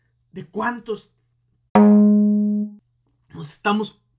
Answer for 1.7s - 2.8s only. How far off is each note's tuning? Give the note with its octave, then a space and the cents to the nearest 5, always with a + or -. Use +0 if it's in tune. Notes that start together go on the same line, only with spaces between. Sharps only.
G#3 +5